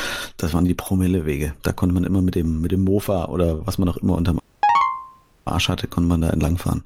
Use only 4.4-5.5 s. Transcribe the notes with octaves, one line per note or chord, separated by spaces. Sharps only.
G#5
A#5
C#6
C6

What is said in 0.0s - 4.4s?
Das waren die Promillewege. Da konnte man immer mit dem, mit dem Mofa oder was man auch immer unterm